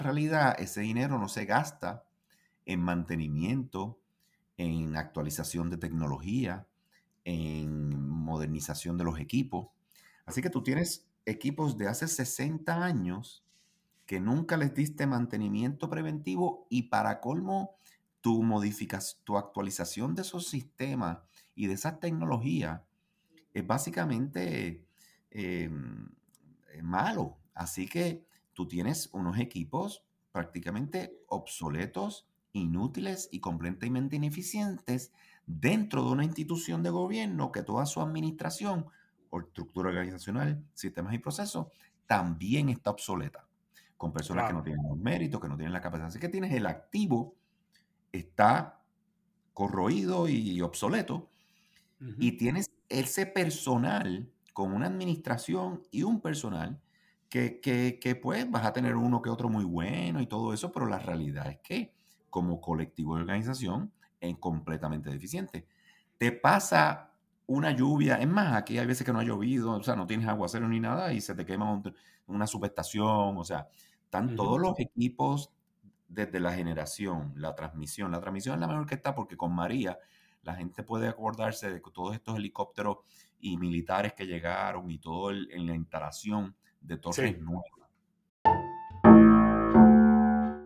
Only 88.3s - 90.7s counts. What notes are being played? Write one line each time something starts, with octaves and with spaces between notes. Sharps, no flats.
A5
A1
D2